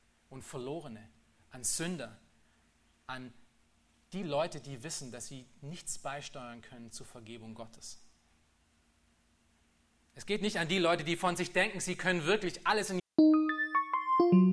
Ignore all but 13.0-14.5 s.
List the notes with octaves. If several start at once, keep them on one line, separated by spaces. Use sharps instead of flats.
D#4
D#6
A6
C#6
C6
F4
F#3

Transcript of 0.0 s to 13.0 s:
und Verlorene, an Sünder, an die Leute, die wissen, dass sie nichts beisteuern können zur Vergebung Gottes. Es geht nicht an die Leute, die von sich denken, sie können wirklich alles in